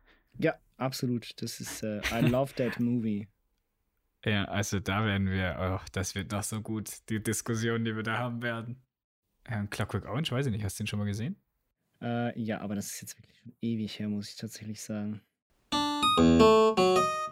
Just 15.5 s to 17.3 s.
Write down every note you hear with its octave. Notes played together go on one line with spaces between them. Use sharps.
D4
D#6
E2
A3
F#3
D#5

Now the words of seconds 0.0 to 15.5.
Ja, absolut. Das ist, äh, I love that movie. Ja, also da werden wir, oh, das wird doch so gut, die Diskussion, die wir da haben werden. Ja, Clockwork Orange, weiß ich nicht, hast du den schon mal gesehen? Äh, ja, aber das ist jetzt wirklich schon ewig her, muss ich tatsächlich sagen.